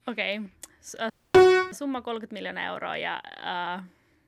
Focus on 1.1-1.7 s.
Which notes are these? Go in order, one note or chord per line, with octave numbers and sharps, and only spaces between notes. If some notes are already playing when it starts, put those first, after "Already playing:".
F#4